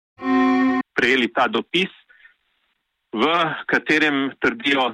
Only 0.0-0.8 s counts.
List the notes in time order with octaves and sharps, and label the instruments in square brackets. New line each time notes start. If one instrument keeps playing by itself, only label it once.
[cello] C4 F#4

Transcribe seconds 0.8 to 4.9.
prejeli ta dopis, v katerem trdijo,